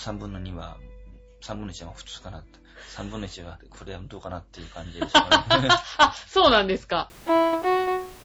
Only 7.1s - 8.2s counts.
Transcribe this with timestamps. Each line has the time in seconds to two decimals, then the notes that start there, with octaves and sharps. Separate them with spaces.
7.28 E4
7.64 F#4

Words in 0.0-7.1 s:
3分の2は、3分の1は普通かなって。3分の1はこれはどうかなっていう感じですよね。あ、そうなんですか。